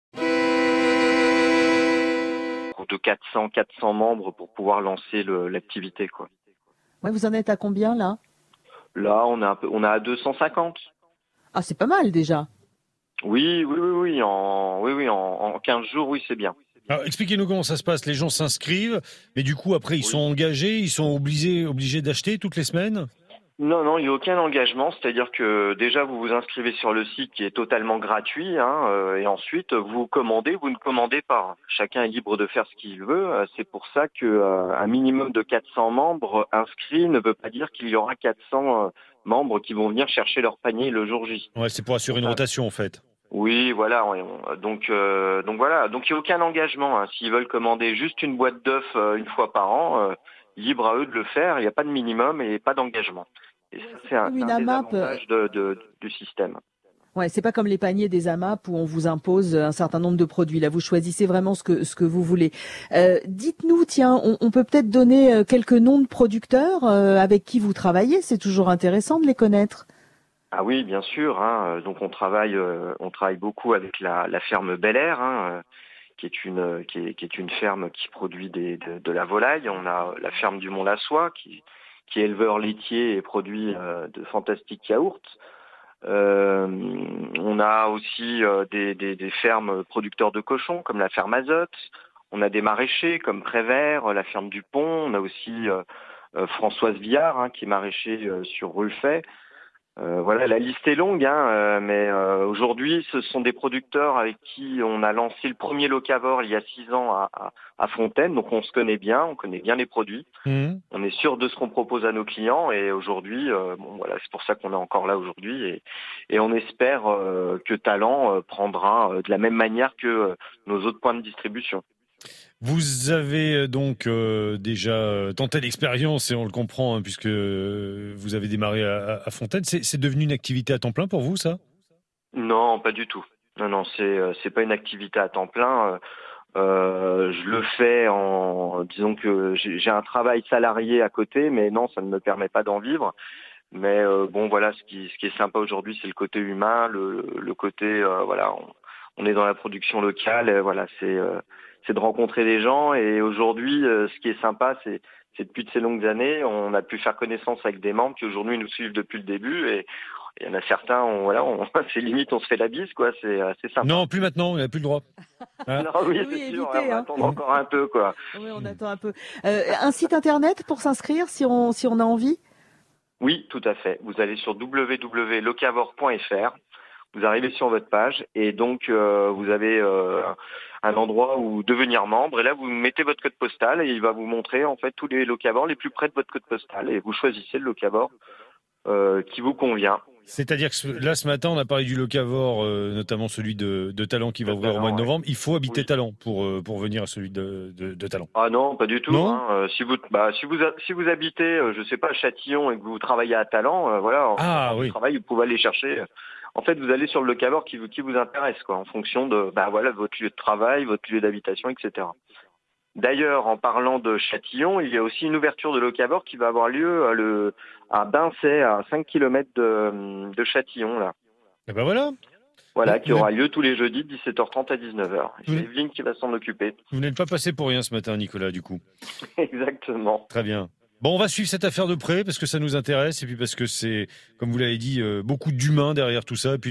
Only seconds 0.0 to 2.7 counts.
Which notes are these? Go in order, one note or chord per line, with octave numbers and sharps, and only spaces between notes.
C4 E4 B4